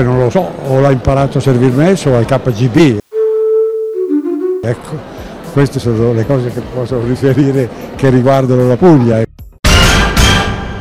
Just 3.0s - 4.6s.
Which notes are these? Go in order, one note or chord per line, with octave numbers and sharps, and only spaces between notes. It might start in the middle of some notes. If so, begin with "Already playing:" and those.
A4
F#4
D4
F4
F#4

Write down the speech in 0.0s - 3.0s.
non lo so, o l'ha imparato a servir messo o al KGB,